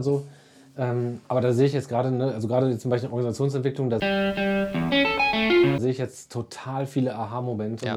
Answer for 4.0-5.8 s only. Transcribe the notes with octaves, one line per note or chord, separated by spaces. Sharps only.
G3
G3
E2
C#4
A4
G#5
A3
F4
C#3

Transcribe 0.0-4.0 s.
und so. Ähm, aber da sehe ich jetzt gerade, ne, also gerade zum Beispiel in Organisationsentwicklung, da